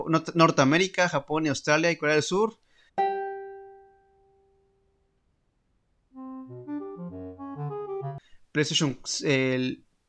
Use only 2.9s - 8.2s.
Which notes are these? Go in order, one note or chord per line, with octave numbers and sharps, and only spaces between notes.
G4 G5
C4
B2
D4
G4
F3
F#2
C#4
D3
G#4
G4
C#3